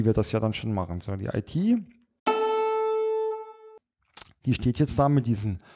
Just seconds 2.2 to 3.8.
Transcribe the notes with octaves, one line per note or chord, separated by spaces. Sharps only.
A4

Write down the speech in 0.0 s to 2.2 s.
wird das ja dann schon machen. So, die IT,